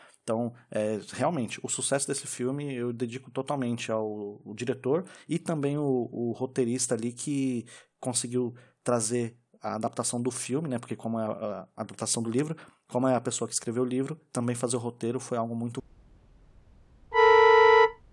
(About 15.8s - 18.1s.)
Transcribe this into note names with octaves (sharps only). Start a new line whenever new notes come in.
A4 A#4 B5